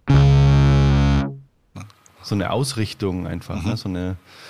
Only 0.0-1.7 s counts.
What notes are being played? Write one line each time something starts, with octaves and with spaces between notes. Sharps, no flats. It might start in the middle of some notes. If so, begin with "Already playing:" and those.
C#2 C#3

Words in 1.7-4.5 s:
Ne? So eine Ausrichtung einfach, ne? mhm. ne? so, eine,